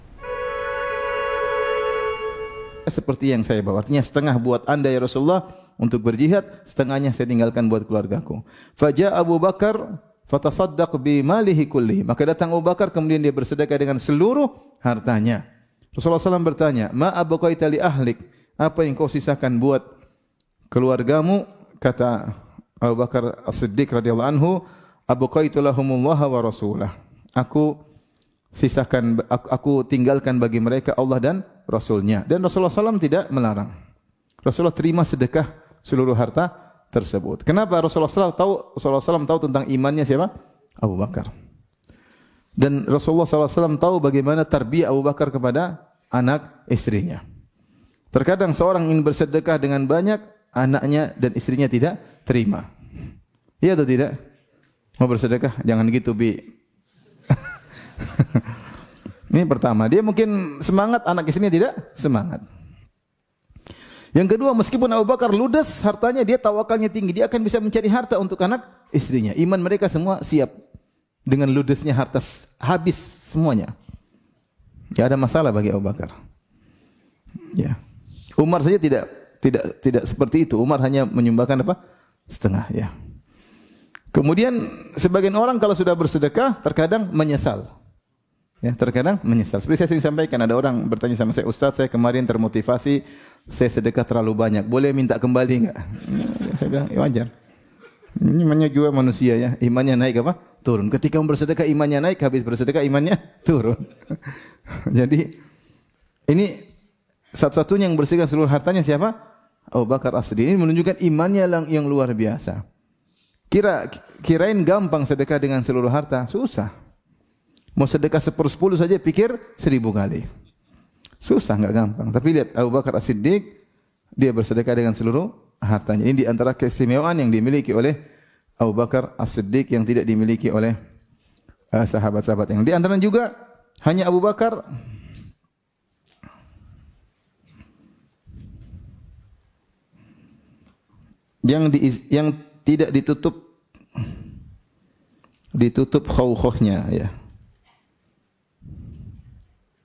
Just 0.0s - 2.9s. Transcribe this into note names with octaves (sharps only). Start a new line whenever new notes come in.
A4 B4 C#5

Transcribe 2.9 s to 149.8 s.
seperti yang saya bawa. Artinya setengah buat anda ya Rasulullah untuk berjihad, setengahnya saya tinggalkan buat keluargaku. Faja Abu Bakar fatasaddaq bi malihi kulli. Maka datang Abu Bakar kemudian dia bersedekah dengan seluruh hartanya. Rasulullah SAW bertanya, Ma Abu li ahlik. Apa yang kau sisakan buat keluargamu? Kata Abu Bakar As-Siddiq radhiyallahu anhu, lahumullah wa rasulah. Aku sisakan aku, tinggalkan bagi mereka Allah dan Rasulnya. Dan Rasulullah SAW tidak melarang. Rasulullah terima sedekah seluruh harta tersebut. Kenapa Rasulullah SAW tahu Rasulullah SAW tahu tentang imannya siapa? Abu Bakar. Dan Rasulullah SAW tahu bagaimana tarbiyah Abu Bakar kepada anak istrinya. Terkadang seorang ingin bersedekah dengan banyak, anaknya dan istrinya tidak terima. Iya atau tidak? Mau bersedekah? Jangan gitu, Bi. Ini pertama, dia mungkin semangat, anak istrinya tidak semangat. Yang kedua, meskipun Abu Bakar ludes hartanya, dia tawakalnya tinggi, dia akan bisa mencari harta untuk anak istrinya. Iman mereka semua siap dengan ludesnya harta habis semuanya. Tidak ada masalah bagi Abu Bakar. Ya. Umar saja tidak tidak tidak seperti itu. Umar hanya menyumbangkan apa? Setengah, ya. Kemudian sebagian orang kalau sudah bersedekah terkadang menyesal. Ya, terkadang menyesal. Seperti saya sering sampaikan, ada orang bertanya sama saya, Ustaz, saya kemarin termotivasi, saya sedekah terlalu banyak. Boleh minta kembali enggak? Ya, saya bilang, ya wajar. Imannya juga manusia ya. Imannya naik apa? Turun. Ketika bersedekah imannya naik, habis bersedekah imannya turun. Jadi ini satu-satunya yang bersihkan seluruh hartanya siapa? Abu Bakar Asri. Ini menunjukkan imannya yang, yang luar biasa. Kira kirain gampang sedekah dengan seluruh harta, susah. Mau sedekah sepersepuluh saja pikir seribu kali. Susah, nggak gampang. Tapi lihat Abu Bakar As-Siddiq, dia bersedekah dengan seluruh hartanya. Ini di antara keistimewaan yang dimiliki oleh Abu Bakar As-Siddiq yang tidak dimiliki oleh uh, sahabat-sahabat yang di antara juga hanya Abu Bakar yang di, yang tidak ditutup ditutup khawkhahnya ya